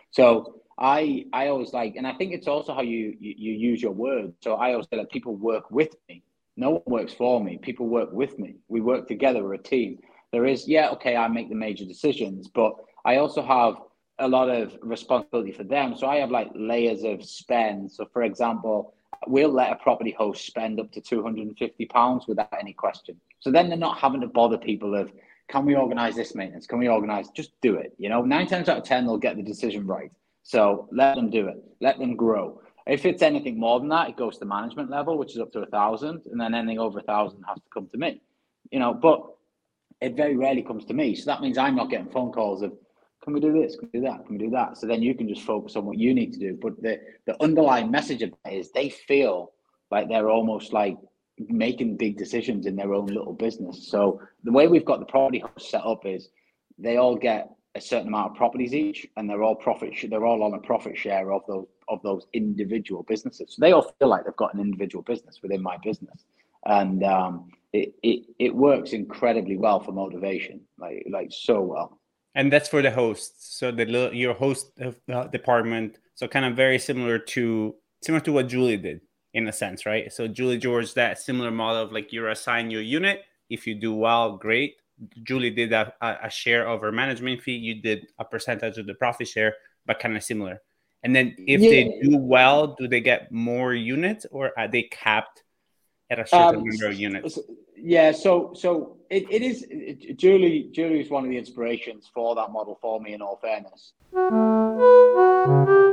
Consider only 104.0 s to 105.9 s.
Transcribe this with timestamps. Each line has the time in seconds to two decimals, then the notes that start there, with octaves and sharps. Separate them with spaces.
104.15 F#4
104.31 A3
104.78 B4
105.13 F#4
105.47 C#3
105.65 G4